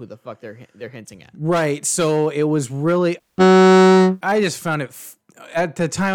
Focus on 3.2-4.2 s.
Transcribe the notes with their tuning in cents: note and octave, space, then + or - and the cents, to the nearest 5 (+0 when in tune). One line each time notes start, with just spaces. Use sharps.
F#3 +20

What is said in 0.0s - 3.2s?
who the fuck they're they're hinting at. Right. So it was really.